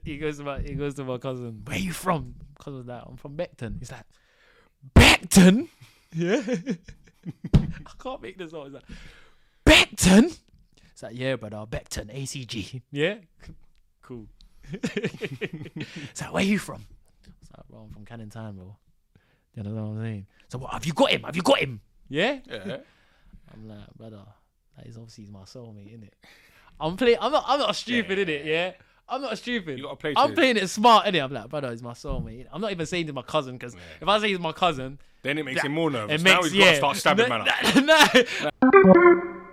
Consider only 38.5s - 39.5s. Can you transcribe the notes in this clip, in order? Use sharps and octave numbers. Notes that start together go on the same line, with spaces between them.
C4
G4
F#3
F4